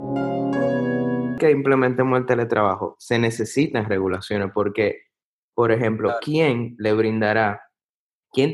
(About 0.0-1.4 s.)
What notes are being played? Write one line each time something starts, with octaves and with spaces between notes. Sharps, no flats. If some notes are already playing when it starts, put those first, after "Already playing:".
Already playing: C3 F3 G#3 C#4
F5
E2 C3 E3 G3 B3 C#5